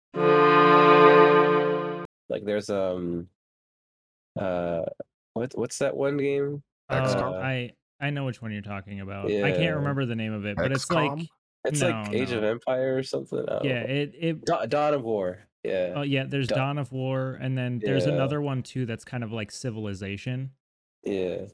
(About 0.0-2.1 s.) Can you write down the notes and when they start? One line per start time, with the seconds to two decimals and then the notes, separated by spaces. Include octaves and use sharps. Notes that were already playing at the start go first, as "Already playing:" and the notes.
0.17 D3 F3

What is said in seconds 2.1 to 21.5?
like there's um uh what what's that one game oh, uh, i i know which one you're talking about yeah. i can't remember the name of it but it's like it's no, like Age no. of Empire or something. Yeah, it it Dawn of War. Yeah. Oh yeah, there's Dawn, Dawn of War, and then there's yeah. another one too that's kind of like Civilization. Yeah.